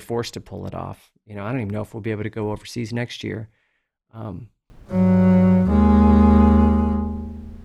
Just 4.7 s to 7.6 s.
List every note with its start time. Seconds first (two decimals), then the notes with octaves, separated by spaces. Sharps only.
4.89 G2 F#3
5.67 D#2 G#3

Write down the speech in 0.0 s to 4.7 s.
forced to pull it off. You know, I don't even know if we'll be able to go overseas next year. Um,